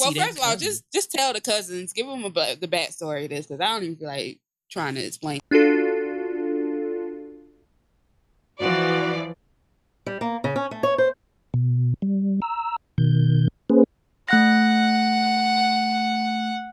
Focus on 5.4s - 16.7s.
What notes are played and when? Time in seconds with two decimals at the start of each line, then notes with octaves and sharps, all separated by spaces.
5.51 D4 F4 F#4 A4
8.60 E3 F3 F#4 D5
10.06 G3
10.21 A#3
10.44 C#3
10.56 C#4
10.71 A3
10.83 C#5
10.98 C5
11.54 B2
12.02 G3
12.42 A#5 E6
12.98 B2 D#3 G6
13.70 A#3 C#4 G#4 B4 C5
14.29 A3 F#5 F#6 A#6